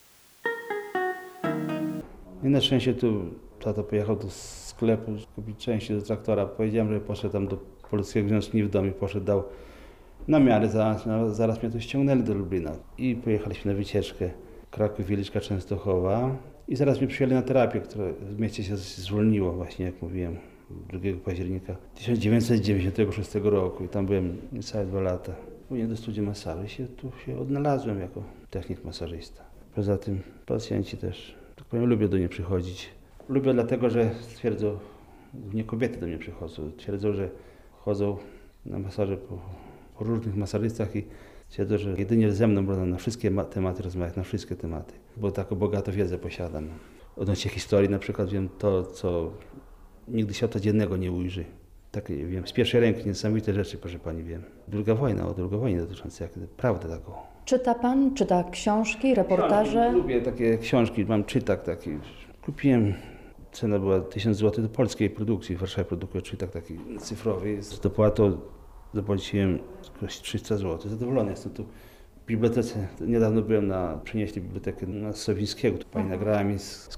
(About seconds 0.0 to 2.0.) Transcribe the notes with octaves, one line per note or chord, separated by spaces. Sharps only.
A#4
G#4
F#4
F#2 D#3 A#3 E4
D#4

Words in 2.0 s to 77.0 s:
I na szczęście tu tata pojechał do sklepu kupić części do traktora. Powiedziałem, że poszedł tam do Polskiego Związku w domu poszedł, dał na miarę, zaraz, zaraz mnie tu ściągnęli do Lublina. I pojechaliśmy na wycieczkę Kraków, Wieliczka, Częstochowa. I zaraz mnie przyjęli na terapię, która w mieście się zwolniło właśnie, jak mówiłem, 2 października 1996 roku. I tam byłem niecałe dwa lata. Później do studium masażu i się tu się odnalazłem jako technik masażysta. Poza tym pacjenci też, tak powiem, lubię do mnie przychodzić. Lubię dlatego, że stwierdzą, nie kobiety do mnie przychodzą, twierdzą, że chodzą na masaże po, po różnych masażystach i twierdzą, że jedynie ze mną można na wszystkie ma- tematy rozmawiać, na wszystkie tematy, bo taką bogatą wiedzę posiadam. Odnośnie historii na przykład wiem to, co nigdy świata dziennego nie ujrzy. Tak wiem, z pierwszej ręki niesamowite rzeczy, proszę Pani, wiem. Druga wojna, o drugiej wojnie dotyczącej, jak prawdę taką. Czyta pan, czyta książki, reportaże? Książki, lubię takie książki, mam czytak taki. Kupiłem, cena była 1000 zł do polskiej produkcji, w Warszawie produkuję czytak taki cyfrowy. Z dopłatą zapłaciłem jakoś 300 zł. Zadowolony jestem tu. W bibliotece, niedawno byłem na, przenieśli bibliotekę na Sowińskiego, tu pani nagrała mi z, z